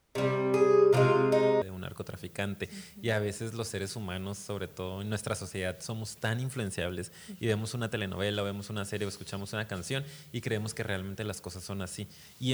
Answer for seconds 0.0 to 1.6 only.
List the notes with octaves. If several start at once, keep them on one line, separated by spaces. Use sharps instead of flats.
C3 G3
G#4
C3 F3 G#3 F4
D#4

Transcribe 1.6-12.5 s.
de un narcotraficante. Y a veces los seres humanos, sobre todo en nuestra sociedad, somos tan influenciables y vemos una telenovela o vemos una serie o escuchamos una canción y creemos que realmente las cosas son así. Y